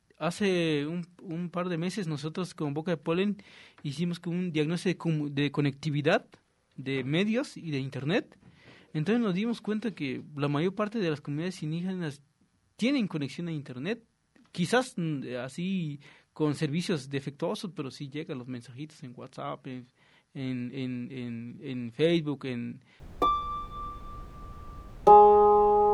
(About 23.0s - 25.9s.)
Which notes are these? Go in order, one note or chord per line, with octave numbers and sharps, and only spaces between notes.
D6
G#3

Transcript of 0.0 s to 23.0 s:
hace un, par de meses nosotros con Boca de Polen hicimos un diagnóstico de, conectividad de medios y de Internet. Entonces nos dimos cuenta que la mayor parte de las comunidades indígenas tienen conexión a Internet. Quizás mm, así con servicios defectuosos, pero sí llegan los mensajitos en WhatsApp, en, en, en, Facebook, en,